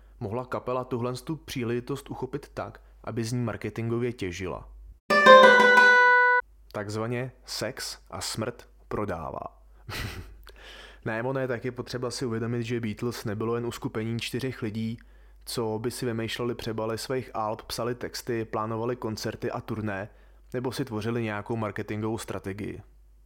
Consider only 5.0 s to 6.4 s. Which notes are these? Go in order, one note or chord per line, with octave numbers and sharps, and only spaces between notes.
D5
C5
B4
B4
B4